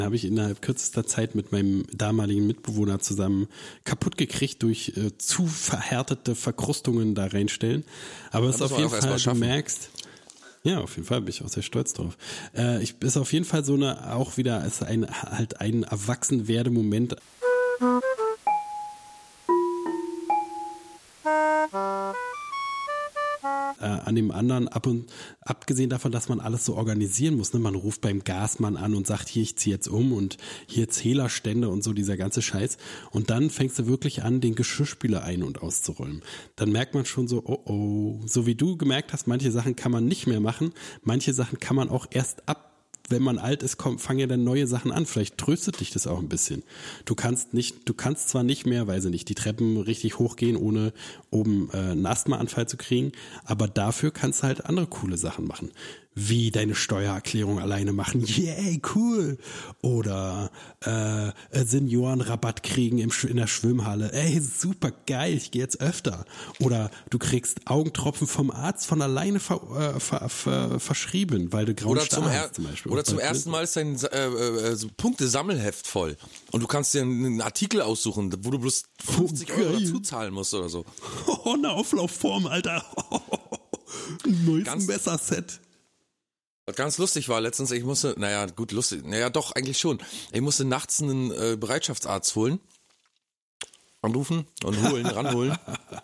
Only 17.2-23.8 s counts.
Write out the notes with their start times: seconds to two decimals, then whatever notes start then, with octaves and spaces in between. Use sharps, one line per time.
17.42 B4
17.80 B3
18.02 C5
18.18 A4
18.47 G#5
19.49 F4
19.86 E4
20.30 G#5
21.25 D#4
21.74 G3
22.13 B4
22.33 D6
22.52 C#6
22.88 D5
23.16 D5
23.44 C#4